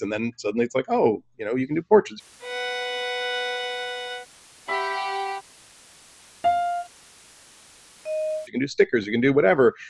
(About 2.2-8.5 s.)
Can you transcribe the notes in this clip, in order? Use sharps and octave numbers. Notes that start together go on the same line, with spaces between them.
B4 F#5
G4 E5 F#5 B5
F5
D#5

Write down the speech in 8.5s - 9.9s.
You can do stickers. You can do whatever.